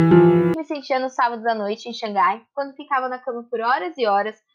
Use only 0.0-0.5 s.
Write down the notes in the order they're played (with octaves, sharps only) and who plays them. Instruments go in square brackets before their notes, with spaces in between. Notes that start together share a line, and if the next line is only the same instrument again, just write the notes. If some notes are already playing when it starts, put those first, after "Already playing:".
Already playing: [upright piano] E3
F3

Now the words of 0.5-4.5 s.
me sentia no sábado à noite em Xangai, quando ficava na cama por horas e horas,